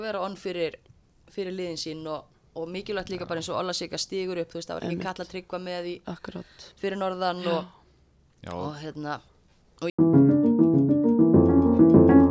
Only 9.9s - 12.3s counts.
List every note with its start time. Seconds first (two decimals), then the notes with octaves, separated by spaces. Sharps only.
9.98 E3
10.13 C#3
10.29 D4
10.43 A#3
10.59 E3
10.73 C#3
10.88 D4
11.04 A#3
11.19 E3
11.34 F2
11.48 C#4
11.64 A#3
11.79 E3
11.94 F2
12.09 C#4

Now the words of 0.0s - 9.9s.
að vera onn fyrir, fyrir liðin sín og, og mikilvægt líka bara eins og Olla Sigga stígur upp þú veist það var ekki kalla tryggva með í akkurat. fyrir norðan og, já, og hérna og